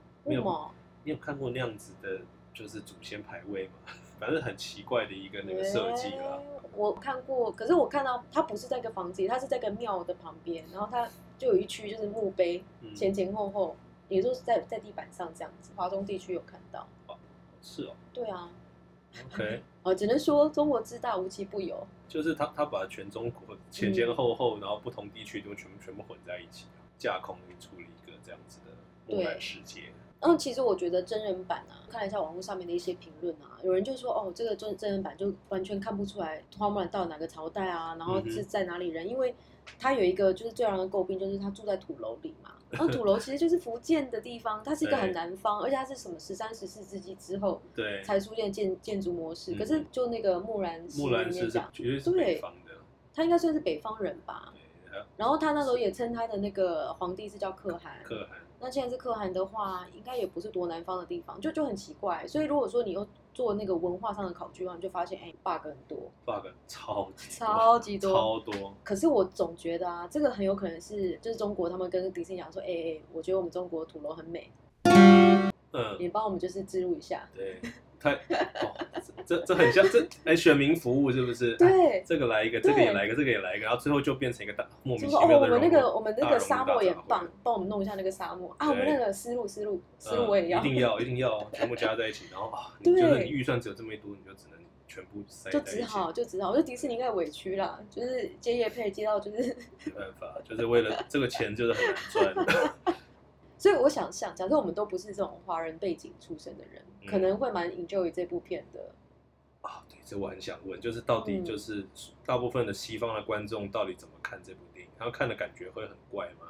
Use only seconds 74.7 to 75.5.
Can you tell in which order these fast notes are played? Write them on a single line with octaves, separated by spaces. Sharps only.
F4 F#4 G3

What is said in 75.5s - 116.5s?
嗯，你帮我们就是植入一下，对。太哦，这这很像这哎，选民服务是不是？对，这个来一个，这个也来一个，这个也来一个，然后最后就变成一个大莫名其妙的。哦，我们那个我们那个沙漠也棒，帮我们弄一下那个沙漠啊！我们那个思路思路思路我也要，一定要 一定要全部加在一起，然后啊，就是你预算只有这么多，你就只能全部塞在一起。就只好就只好，我觉得迪士尼应该委屈啦，就是接业配接到就是没办法，就是为了这个钱就是很难赚。所以我想想，假设我们都不是这种华人背景出身的人，嗯、可能会蛮 enjoy 这部片的。啊，对，这我很想问，就是到底就是大部分的西方的观众到底怎么看这部电影？他们看的感觉会很怪吗？